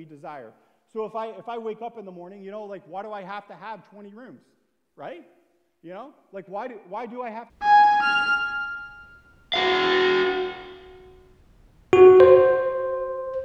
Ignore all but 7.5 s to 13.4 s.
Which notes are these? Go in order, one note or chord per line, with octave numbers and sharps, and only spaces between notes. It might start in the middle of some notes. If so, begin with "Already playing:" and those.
G#5
F6
F#4 F5
F#4
C5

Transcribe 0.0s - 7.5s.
desire. So if I if I wake up in the morning, you know, like why do I have to have 20 rooms, right? You know, like why do why do I have